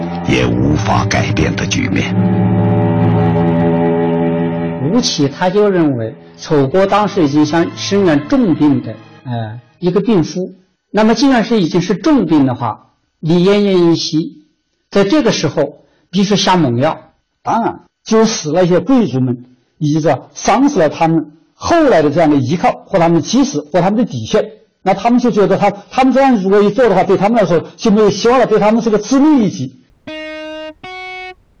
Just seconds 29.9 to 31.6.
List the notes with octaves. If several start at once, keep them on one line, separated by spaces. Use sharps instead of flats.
D#4
F#4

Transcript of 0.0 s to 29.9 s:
也无法改变的局面。吴起他就认为楚国当时已经像身染重病的呃一个病夫，那么既然是已经是重病的话，你奄奄一息，在这个时候必须下猛药。当然，就使那些贵族们以及这丧失了他们后来的这样的依靠和他们的基石和他们的底线。那他们就觉得他他们这样如果一做的话，对他们来说就没有希望了，对他们是个致命一击。